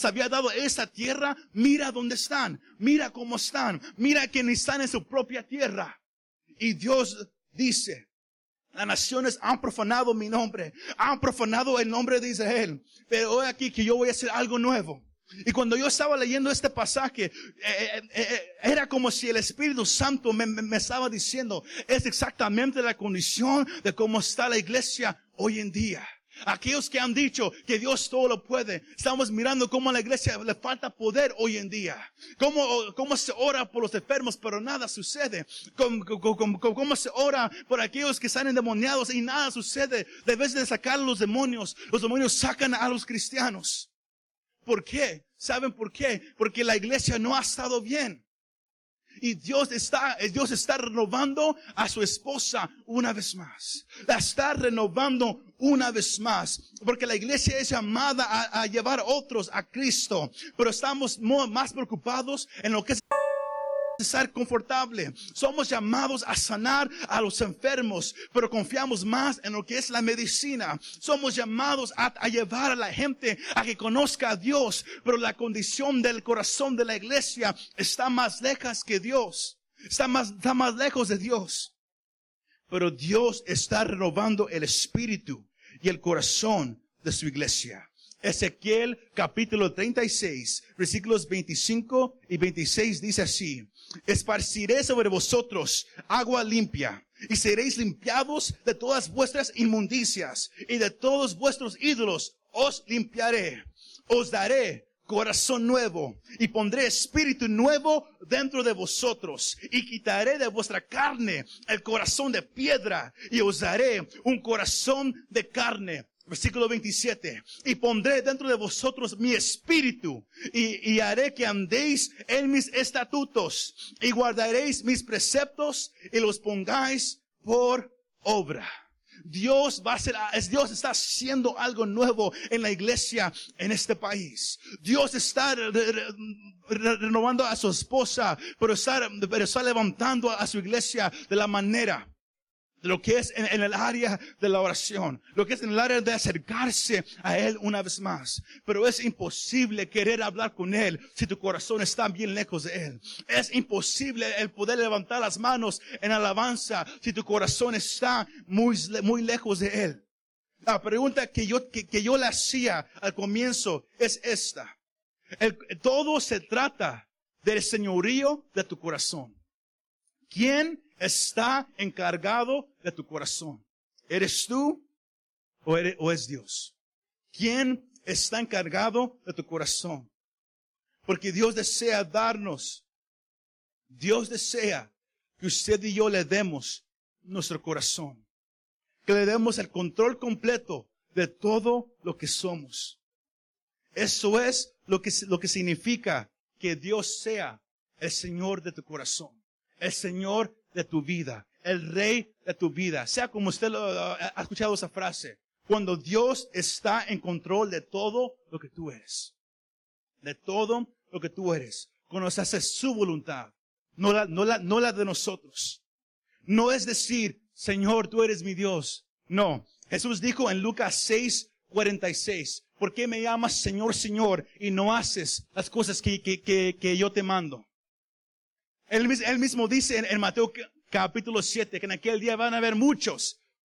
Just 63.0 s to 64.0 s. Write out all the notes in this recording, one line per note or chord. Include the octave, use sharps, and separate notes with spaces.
C#5 D5 A5